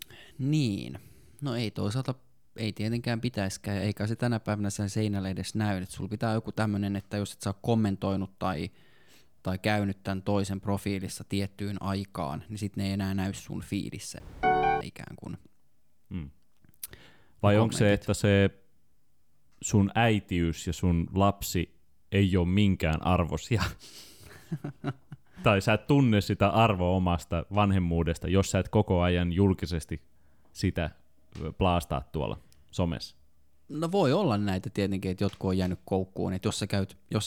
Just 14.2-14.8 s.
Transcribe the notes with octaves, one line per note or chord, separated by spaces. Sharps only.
D3 F#3 A3 F#5
G5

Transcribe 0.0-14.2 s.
Niin, no ei toisaalta ei tietenkään pitäisikään, eikä se tänä päivänä sen seinällä edes näy. Että sulla pitää joku tämmöinen, että jos et sä ole kommentoinut tai, tai käynyt tämän toisen profiilissa tiettyyn aikaan, niin sitten ne ei enää näy sun fiidissä